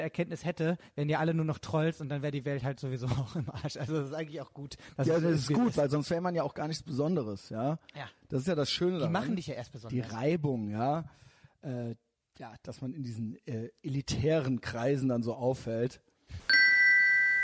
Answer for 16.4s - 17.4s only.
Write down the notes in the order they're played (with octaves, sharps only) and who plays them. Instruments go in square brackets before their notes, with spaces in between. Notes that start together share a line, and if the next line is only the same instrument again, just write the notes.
[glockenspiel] G6 B6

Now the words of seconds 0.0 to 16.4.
Erkenntnis hätte, wären ja alle nur noch Trolls und dann wäre die Welt halt sowieso auch im Arsch. Also das ist eigentlich auch gut. ja, das ist gut, es weil sonst wäre man ja auch gar nichts Besonderes, ja. Ja. Das ist ja das Schöne Die daran. machen dich ja erst Die besonders. Reibung, ja. Äh, ja, dass man in diesen äh, elitären Kreisen dann so auffällt